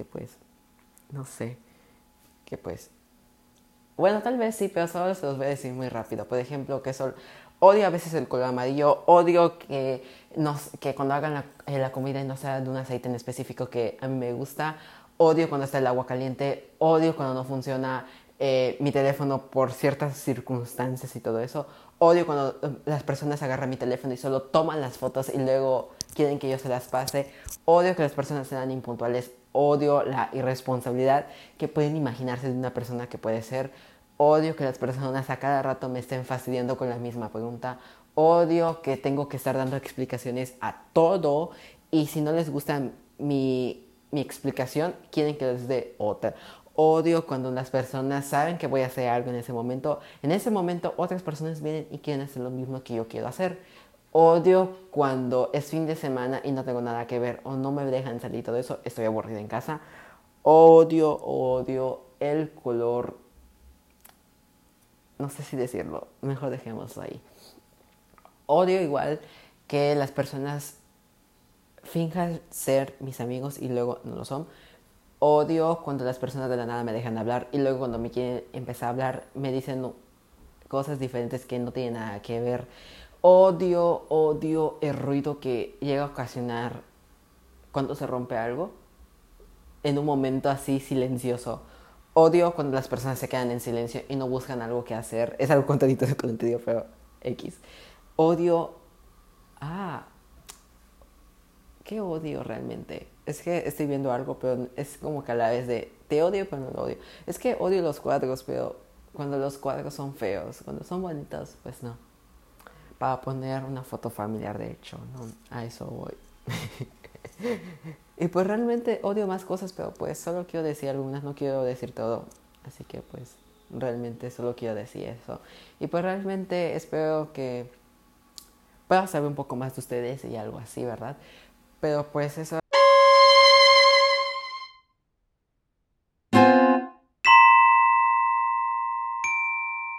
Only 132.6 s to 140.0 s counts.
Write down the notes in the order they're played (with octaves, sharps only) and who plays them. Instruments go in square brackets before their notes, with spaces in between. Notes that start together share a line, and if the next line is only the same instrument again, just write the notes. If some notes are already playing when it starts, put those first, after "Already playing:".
[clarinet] C#5 [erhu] C6
[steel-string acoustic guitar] B3 C4 F4 C5 G#5
[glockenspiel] A#5 C6 B6 E7
D7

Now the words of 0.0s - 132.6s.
pues, no sé, que pues, bueno, tal vez sí, pero solo se los voy a decir muy rápido. Por ejemplo, que son Odio a veces el color amarillo, odio que, que cuando hagan la, eh, la comida y no sea de un aceite en específico que a mí me gusta, odio cuando está el agua caliente, odio cuando no funciona eh, mi teléfono por ciertas circunstancias y todo eso. Odio cuando eh, las personas agarran mi teléfono y solo toman las fotos y luego quieren que yo se las pase. Odio que las personas sean impuntuales. Odio la irresponsabilidad que pueden imaginarse de una persona que puede ser. Odio que las personas a cada rato me estén fastidiando con la misma pregunta. Odio que tengo que estar dando explicaciones a todo y si no les gusta mi, mi explicación, quieren que les dé otra. Odio cuando las personas saben que voy a hacer algo en ese momento. En ese momento otras personas vienen y quieren hacer lo mismo que yo quiero hacer. Odio cuando es fin de semana y no tengo nada que ver o no me dejan salir todo eso. Estoy aburrida en casa. Odio, odio el color no sé si decirlo, mejor dejémoslo ahí. Odio igual que las personas finjan ser mis amigos y luego no lo son. Odio cuando las personas de la nada me dejan hablar y luego cuando me quieren empezar a hablar me dicen cosas diferentes que no tienen nada que ver. Odio, odio el ruido que llega a ocasionar cuando se rompe algo en un momento así silencioso. Odio cuando las personas se quedan en silencio y no buscan algo que hacer. Es algo contadito de contenido, pero X. Odio. Ah. ¿Qué odio realmente? Es que estoy viendo algo, pero es como que a la vez de. Te odio, pero no lo odio. Es que odio los cuadros, pero cuando los cuadros son feos, cuando son bonitos, pues no. Para poner una foto familiar, de hecho, ¿no? A eso voy. y pues realmente odio más cosas, pero pues solo quiero decir algunas, no quiero decir todo. Así que pues realmente solo quiero decir eso. Y pues realmente espero que pueda saber un poco más de ustedes y algo así, ¿verdad? Pero pues eso